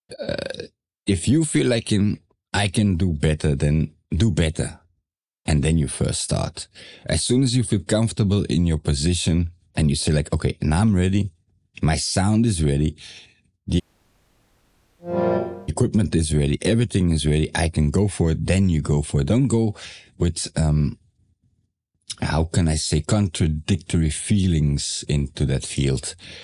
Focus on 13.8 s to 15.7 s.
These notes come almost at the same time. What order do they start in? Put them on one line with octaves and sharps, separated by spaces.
F3 F#2 A#2 G3